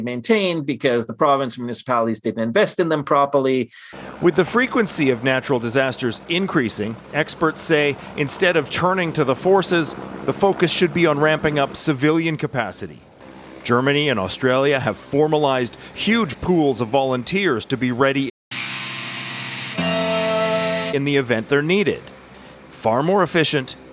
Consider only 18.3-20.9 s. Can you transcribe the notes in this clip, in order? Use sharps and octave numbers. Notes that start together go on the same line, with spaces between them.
C2 A#2
F2 A3 C4 E5 A#5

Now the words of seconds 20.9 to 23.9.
in the event they're needed. Far more efficient